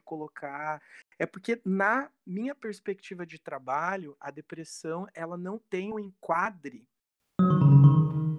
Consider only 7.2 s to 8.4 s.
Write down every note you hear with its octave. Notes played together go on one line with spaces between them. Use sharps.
F#3
D#3
C#3
C#3
D#3